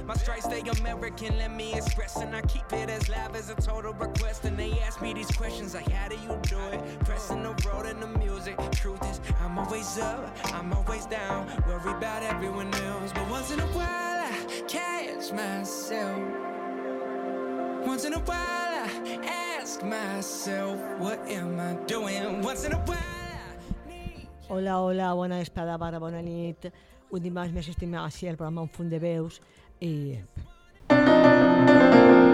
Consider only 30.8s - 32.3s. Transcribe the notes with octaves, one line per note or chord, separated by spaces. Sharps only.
C3 D4
F3 D#4
C3 D4
F3
C3
D4
F3
C4
C3 A#3
F3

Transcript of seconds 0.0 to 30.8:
My stripes, they American, let me express. And I keep it as live as a total request. And they ask me these questions like, how do you do it? Pressing the road and the music. Truth is, I'm always up, I'm always down. Worry about everyone else. But once in a while, I catch myself. Once in a while, I ask myself, what am I doing? Once in a while. Hola, hola, bona vesprada, barra, bona nit. Un dimarts més estem així al programa Un Fund de Veus i